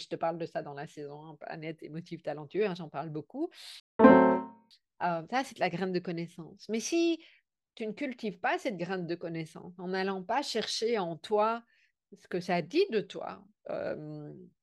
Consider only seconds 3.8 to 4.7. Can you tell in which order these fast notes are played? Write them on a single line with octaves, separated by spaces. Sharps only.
A3 C4 F#3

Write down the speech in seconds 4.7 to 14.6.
Euh, ça, c'est de la graine de connaissance. Mais si tu ne cultives pas cette graine de connaissance, en n'allant pas chercher en toi ce que ça dit de toi, euh,